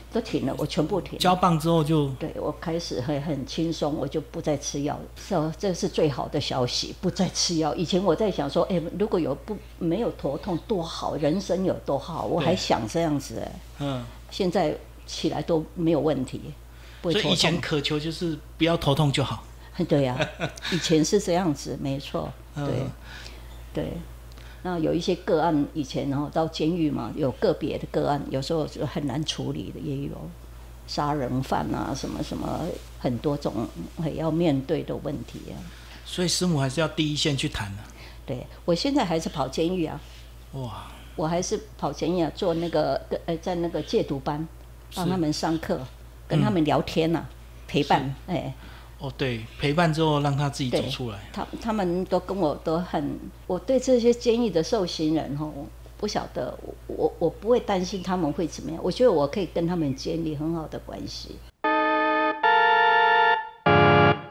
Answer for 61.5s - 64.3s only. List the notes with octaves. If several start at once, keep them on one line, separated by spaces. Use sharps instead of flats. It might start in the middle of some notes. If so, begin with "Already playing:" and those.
D#4 A4
A4 A#4 F5 A5
F2 G#2 D3 G#4 D5 F5